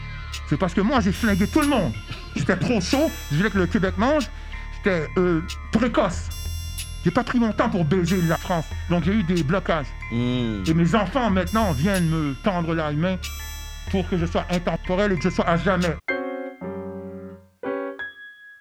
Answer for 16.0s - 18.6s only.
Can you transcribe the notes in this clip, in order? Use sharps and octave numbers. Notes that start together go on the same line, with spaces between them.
C4 C#4 F#4 G6 C7
F#2 G3
C#4 G4 B4
G#6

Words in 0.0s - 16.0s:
C'est parce que moi j'ai flingué tout le monde. J'étais trop chaud, je voulais que le Québec mange, j'étais euh, précoce. J'ai pas pris mon temps pour baiser la France, donc j'ai eu des blocages. Mhm. Et mes enfants maintenant viennent me tendre la main pour que je sois intemporel et que je sois à jamais.